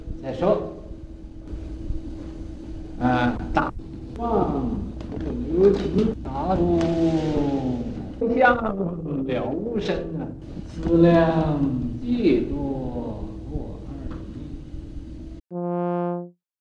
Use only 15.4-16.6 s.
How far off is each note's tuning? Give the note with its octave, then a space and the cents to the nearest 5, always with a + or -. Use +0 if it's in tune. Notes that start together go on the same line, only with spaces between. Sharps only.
F3 +5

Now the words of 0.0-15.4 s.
再说，啊，打，忘不留情，打出相了无声啊，思量既多。